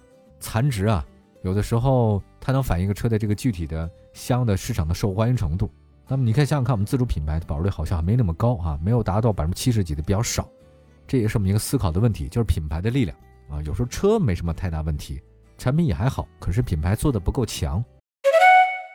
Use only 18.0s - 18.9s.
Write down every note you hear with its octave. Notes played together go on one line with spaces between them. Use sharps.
C#5
E5
F#5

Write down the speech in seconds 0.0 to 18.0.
残值啊，有的时候它能反映一个车的这个具体的相应的市场的受欢迎程度。那么你可以想想看，我们自主品牌的保值率好像还没那么高啊，没有达到百分之七十几的比较少，这也是我们一个思考的问题，就是品牌的力量啊。有时候车没什么太大问题，产品也还好，可是品牌做的不够强，